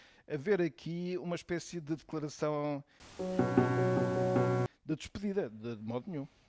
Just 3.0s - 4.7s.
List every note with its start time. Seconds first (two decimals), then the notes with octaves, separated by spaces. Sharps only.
3.19 F#3
3.39 B2
3.57 B2
3.77 F#3
3.97 B2
4.16 F#3
4.36 B2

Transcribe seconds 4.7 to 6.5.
de despedida, de, de modo nenhum.